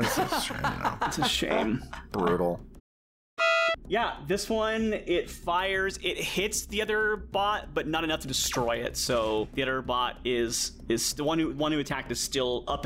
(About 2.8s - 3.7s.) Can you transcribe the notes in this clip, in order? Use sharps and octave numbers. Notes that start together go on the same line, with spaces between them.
E5 D#6 F6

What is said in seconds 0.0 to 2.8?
This is you know, It's a shame. brutal.